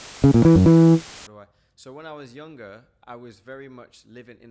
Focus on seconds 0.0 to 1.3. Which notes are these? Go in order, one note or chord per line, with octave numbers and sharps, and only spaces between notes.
C#3
A#2
E3
F#2
E3